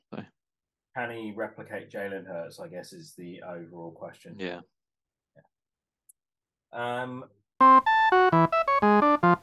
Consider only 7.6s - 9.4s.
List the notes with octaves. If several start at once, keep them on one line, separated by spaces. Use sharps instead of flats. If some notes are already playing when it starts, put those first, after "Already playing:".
C4
A5
F#4
E3
E5
C#5
G#3
D4
F3